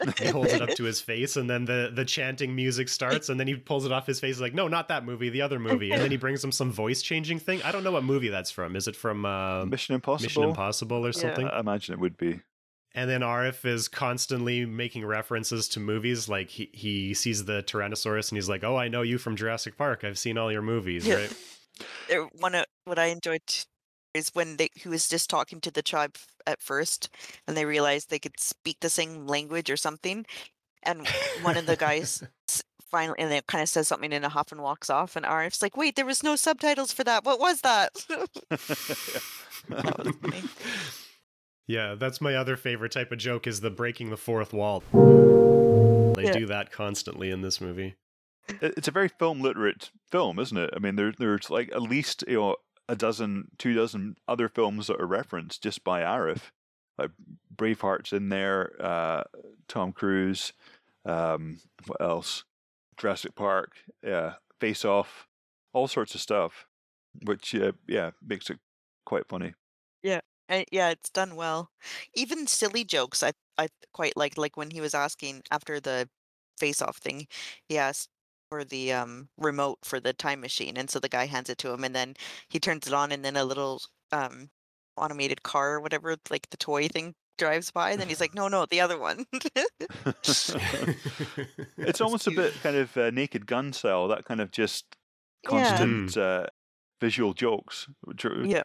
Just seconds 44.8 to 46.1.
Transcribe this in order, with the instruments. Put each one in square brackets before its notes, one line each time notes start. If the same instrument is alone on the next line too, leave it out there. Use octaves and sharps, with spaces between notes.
[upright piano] A#2 G3 A#3 [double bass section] C#3
[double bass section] A2